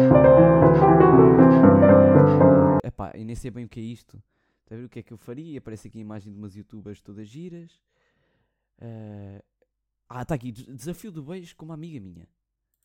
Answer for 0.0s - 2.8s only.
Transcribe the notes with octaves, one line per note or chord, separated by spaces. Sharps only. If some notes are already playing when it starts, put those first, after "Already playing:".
Already playing: C3 C5
D2 D5
C5
E3
D2 B4
G4
E3
F#4
C3
A4
E3 C4
G2 B4
D5
G2 C5
D3 B4
F#2 C5